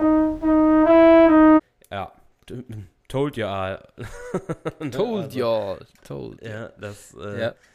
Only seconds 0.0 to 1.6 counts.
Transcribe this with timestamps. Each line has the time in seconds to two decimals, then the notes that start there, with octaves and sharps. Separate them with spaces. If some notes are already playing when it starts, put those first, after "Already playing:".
Already playing: D#4
0.42 D#4
0.85 E4
1.28 D#4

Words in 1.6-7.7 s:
ja, told all. told also, you all. Told. Ja, das äh, ja.